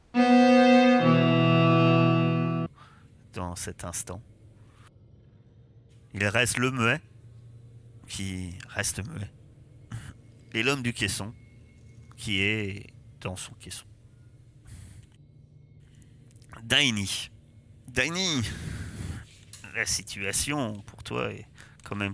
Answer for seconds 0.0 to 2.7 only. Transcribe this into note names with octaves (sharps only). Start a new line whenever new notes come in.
B3 C5
B2 E3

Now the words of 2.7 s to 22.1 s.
dans cet instant? Il reste le muet qui reste muet et l'homme du caisson qui est dans son caisson. Daini. Daini, la situation pour toi est quand même